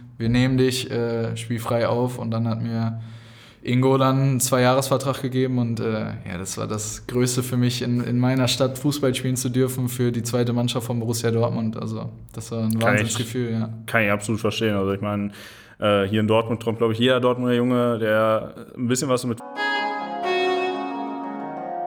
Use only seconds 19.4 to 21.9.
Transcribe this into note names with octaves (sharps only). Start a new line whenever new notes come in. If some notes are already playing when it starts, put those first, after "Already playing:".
Already playing: B3 C#4
D#4 G#4
G#3
F3
C#3 F#4
B2
C#3
G#3
A#3
G#3
F#3
D#3
F3